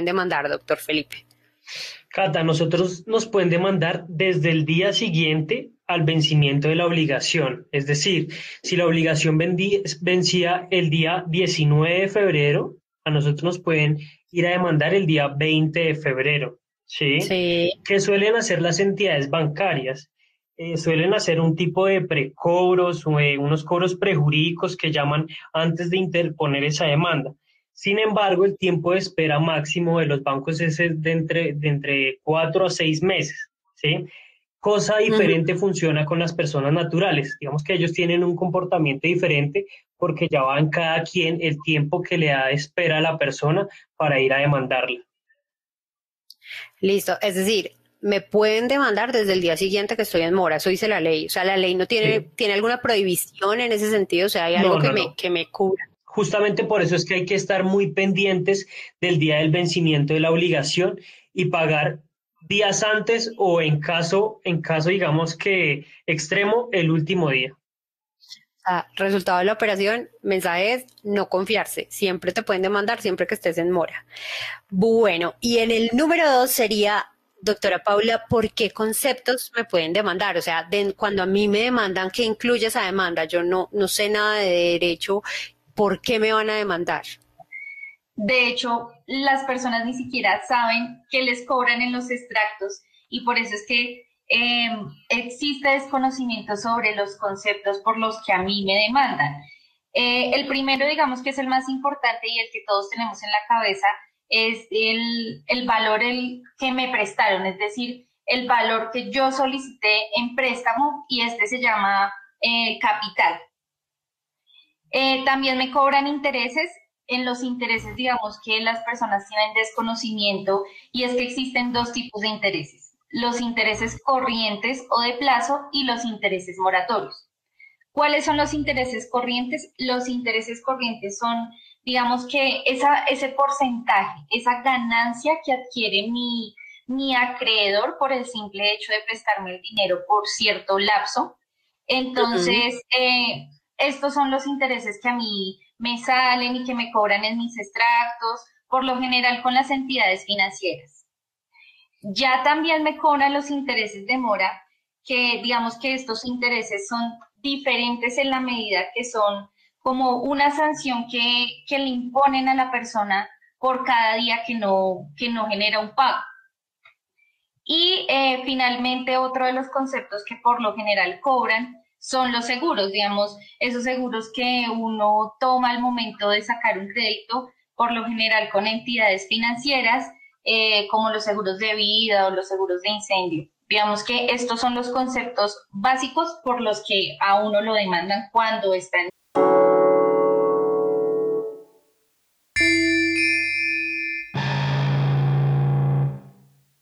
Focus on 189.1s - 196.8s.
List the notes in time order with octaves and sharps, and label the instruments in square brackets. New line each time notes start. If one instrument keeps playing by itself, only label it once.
[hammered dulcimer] D3 E3 F#3 C#4
[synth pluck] G#1 E4 [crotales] A6 C7 D7
[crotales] D7 D#7
[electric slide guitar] C#3 G3 A5 A#5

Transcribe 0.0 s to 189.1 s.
demandar, doctor Felipe. Cata, nosotros nos pueden demandar desde el día siguiente al vencimiento de la obligación. Es decir, si la obligación vencía el día 19 de febrero, a nosotros nos pueden ir a demandar el día 20 de febrero. ¿sí? sí. ¿Qué suelen hacer las entidades bancarias? Eh, suelen hacer un tipo de precobros, o eh, unos cobros prejurídicos que llaman antes de interponer esa demanda. Sin embargo, el tiempo de espera máximo de los bancos es de entre, de entre cuatro a seis meses, ¿sí? Cosa diferente funciona con las personas naturales. Digamos que ellos tienen un comportamiento diferente porque ya van cada quien el tiempo que le da espera a la persona para ir a demandarla. Listo, es decir, me pueden demandar desde el día siguiente que estoy en mora, eso dice la ley. O sea, la ley no tiene, tiene alguna prohibición en ese sentido, o sea, hay algo que, Me, que me cubra. Justamente por eso es que hay que estar muy pendientes del día del vencimiento de la obligación y pagar días antes o en caso, en caso digamos que extremo, el último día. Ah, resultado de la operación, mensaje es no confiarse. Siempre te pueden demandar, siempre que estés en mora. Bueno, y en el número dos sería Doctora Paula, ¿por qué conceptos me pueden demandar? O sea, cuando a mí me demandan, ¿qué incluye esa demanda? Yo no, no sé nada de derecho, ¿por qué me van a demandar? De hecho, las personas ni siquiera saben qué les cobran en los extractos y por eso es que em, existe desconocimiento sobre los conceptos por los que a mí me demandan. Eh, el primero, digamos que es el más importante y el que todos tenemos en la cabeza, es el, el valor el que me prestaron, es decir, el valor que yo solicité en préstamo y este se llama eh, capital. Eh, también me cobran intereses. En los intereses, digamos que las personas tienen desconocimiento y es que existen dos tipos de intereses, los intereses corrientes o de plazo y los intereses moratorios. ¿Cuáles son los intereses corrientes? Los intereses corrientes son digamos que esa, ese porcentaje, esa ganancia que adquiere mi, mi acreedor por el simple hecho de prestarme el dinero por cierto lapso. Entonces, eh, estos son los intereses que a mí me salen y que me cobran en mis extractos, por lo general con las entidades financieras. Ya también me cobran los intereses de mora, que digamos que estos intereses son diferentes en la medida que son como una sanción que, le imponen a la persona por cada día que no, que no genera un pago. Y eh, finalmente otro de los conceptos que por lo general cobran son los seguros, digamos, esos seguros que uno toma al momento de sacar un crédito, por lo general con entidades financieras, eh, como los seguros de vida o los seguros de incendio. Digamos que estos son los conceptos básicos por los que a uno lo demandan cuando está en